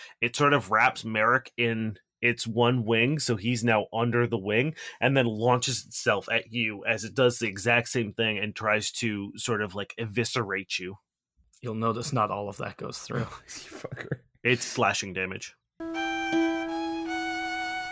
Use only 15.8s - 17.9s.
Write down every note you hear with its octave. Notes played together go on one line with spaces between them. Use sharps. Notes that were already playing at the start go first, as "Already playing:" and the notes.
Already playing: E4
G5
E4
G#5
F#5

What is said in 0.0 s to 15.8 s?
it sort of wraps Merrick in its one wing, so he's now under the wing, and then launches itself at you as it does the exact same thing and tries to sort of like eviscerate you. You'll notice not all of that goes through. You fucker. It's slashing damage.